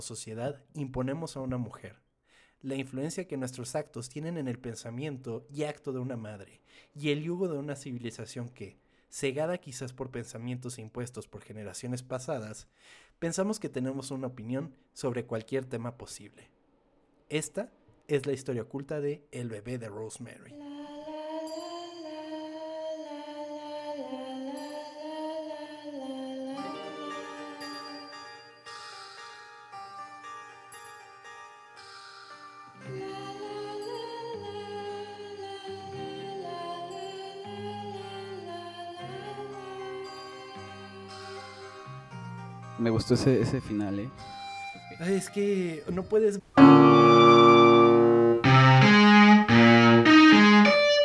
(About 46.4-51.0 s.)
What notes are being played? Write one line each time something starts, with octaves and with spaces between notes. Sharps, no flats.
A#2 D3 C#4 D6
C3
G#3
A#2
D#4
G#3
D5